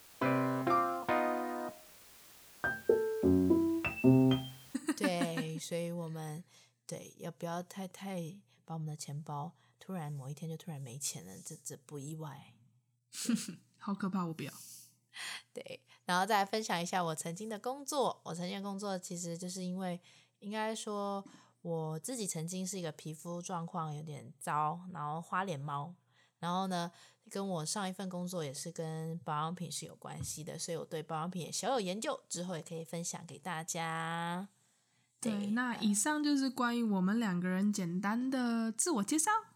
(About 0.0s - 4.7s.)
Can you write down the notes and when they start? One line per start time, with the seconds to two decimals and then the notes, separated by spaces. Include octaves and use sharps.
0.21 C3 B4 C5 D5
0.67 C4 F4 D6
1.08 B3 D#4 F4 D#5
2.64 G6
2.89 A4
3.23 F#2
3.50 E4
3.85 E7
4.04 C3
4.31 G7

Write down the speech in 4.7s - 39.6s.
对，所以我们。对，要不要太太把我们的钱包突然某一天就突然没钱了？这这不意外。好可怕，我不要。对，然后再来分享一下我曾经的工作。我曾经的工作其实就是因为，应该说我自己曾经是一个皮肤状况有点糟，然后花脸猫。然后呢，跟我上一份工作也是跟保养品是有关系的，所以我对保养品也小有研究，之后也可以分享给大家。对，那以上就是关于我们两个人简单的自我介绍。